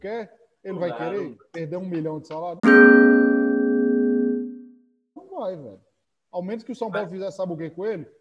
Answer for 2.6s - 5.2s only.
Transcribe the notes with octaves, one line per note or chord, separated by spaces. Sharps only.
A3 B3 C#4 G#4 G6